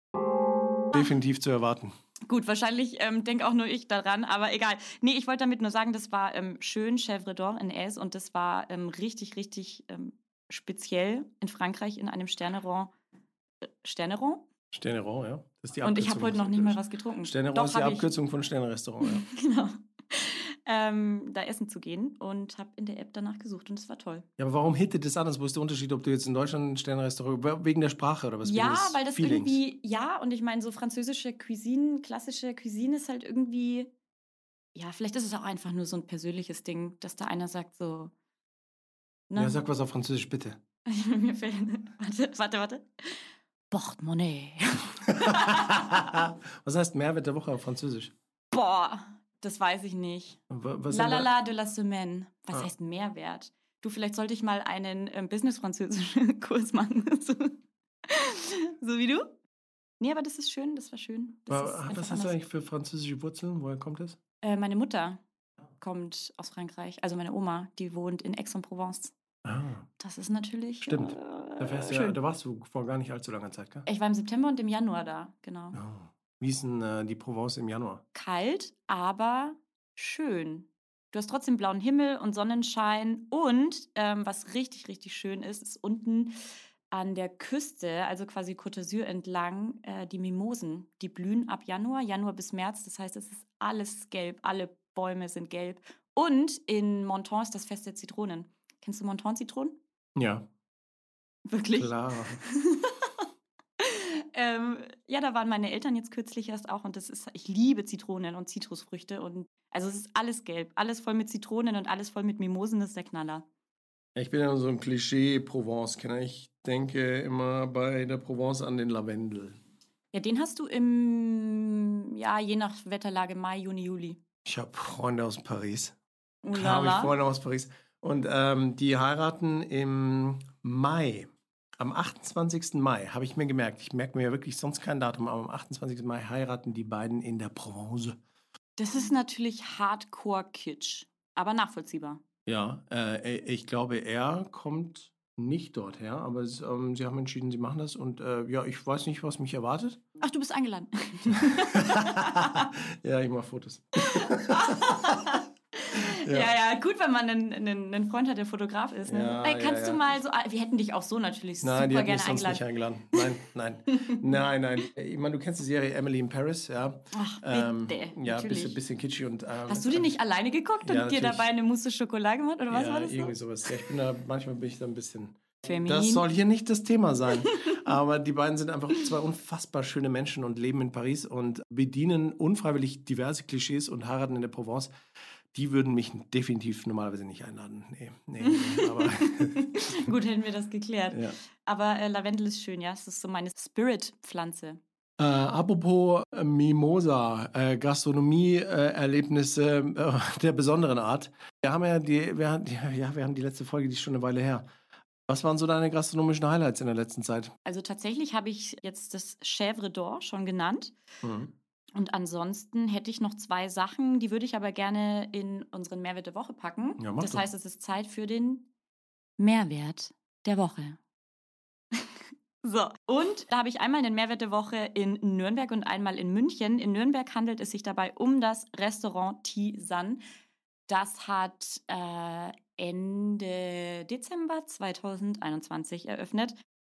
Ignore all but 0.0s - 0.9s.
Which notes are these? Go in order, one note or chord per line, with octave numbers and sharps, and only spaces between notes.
G#3 A3 G4 C5